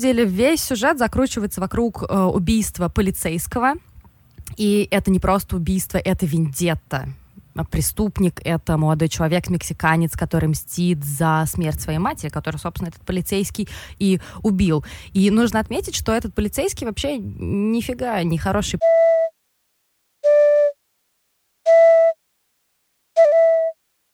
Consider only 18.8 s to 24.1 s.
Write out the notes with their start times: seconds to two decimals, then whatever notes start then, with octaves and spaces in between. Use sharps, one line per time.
18.82 E5
20.24 D5
21.66 E5
23.17 E5
23.25 D5
23.32 E5